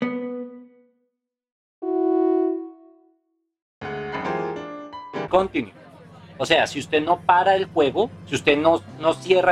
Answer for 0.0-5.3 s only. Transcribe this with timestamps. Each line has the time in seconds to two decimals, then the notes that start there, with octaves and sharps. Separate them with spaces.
0.02 B3
1.83 E4 F#4
3.81 D2 D3 G#3 F#5
4.12 G#1 F#2 D#3 F#5 B5 C7
4.25 E3 G#3 A#3 F4 G4 C5
4.56 D4
4.93 B5
5.13 D3 E3 G3 A#3 D4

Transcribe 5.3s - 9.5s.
continue. O sea, si usted no para el juego, si usted no, no cierra